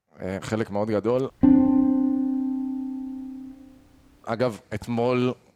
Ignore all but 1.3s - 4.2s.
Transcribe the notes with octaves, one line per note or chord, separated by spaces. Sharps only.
C4 D4